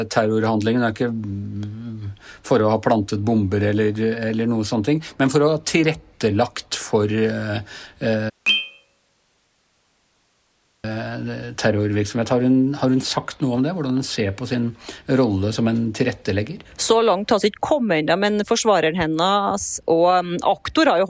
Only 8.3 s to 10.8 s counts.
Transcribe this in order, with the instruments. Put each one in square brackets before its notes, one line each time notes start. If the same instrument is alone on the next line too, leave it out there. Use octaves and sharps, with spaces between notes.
[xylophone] D#7 E7 G7